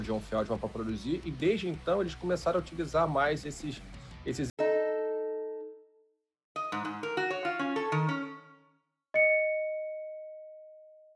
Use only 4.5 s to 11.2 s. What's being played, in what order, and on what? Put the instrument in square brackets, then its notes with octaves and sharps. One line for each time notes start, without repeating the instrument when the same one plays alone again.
[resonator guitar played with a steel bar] D#4 A4
D#5
G#2
G#2
A#4
F#4
C#5
F4
C#4
A4
D#3
C#4
[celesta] D#5 C#7